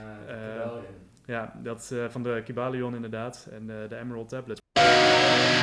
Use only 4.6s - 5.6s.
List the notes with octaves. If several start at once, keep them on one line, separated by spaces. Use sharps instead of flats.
B2 D3 B3 D#4 F#4 C#5 F5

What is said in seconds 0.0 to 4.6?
Eh, Ja, dat eh, van de Kybalion inderdaad en eh, de Emerald Tablets.